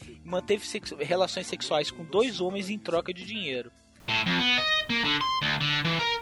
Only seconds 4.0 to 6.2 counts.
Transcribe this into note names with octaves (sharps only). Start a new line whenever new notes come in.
A2
F2
B3
D#5
A#3
D3
C6
D2
D3
E3
A#4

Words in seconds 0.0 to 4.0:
e manteve sexu- relações sexuais com dois homens em troca de dinheiro.